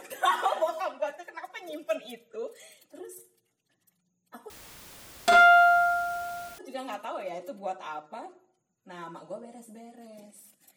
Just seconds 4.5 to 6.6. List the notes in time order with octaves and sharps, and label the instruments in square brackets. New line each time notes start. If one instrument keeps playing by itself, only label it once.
[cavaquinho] F5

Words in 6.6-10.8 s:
juga nggak tahu ya itu buat apa? Nah mak gue beres-beres.